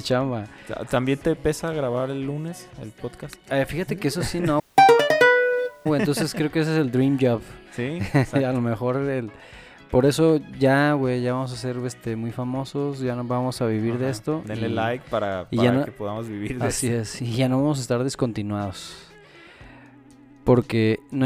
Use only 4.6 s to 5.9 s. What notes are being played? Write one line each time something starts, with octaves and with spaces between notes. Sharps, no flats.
G5
A#4
D5
D#5
B4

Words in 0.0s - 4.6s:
chamba. Ta- ¿También te pesa grabar el lunes el podcast? Eh, fíjate que eso sí no,